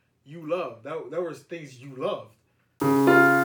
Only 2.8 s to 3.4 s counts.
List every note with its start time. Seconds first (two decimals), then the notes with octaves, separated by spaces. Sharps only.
2.81 C#3
3.07 F4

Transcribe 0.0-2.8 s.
you loved. That that was things you loved.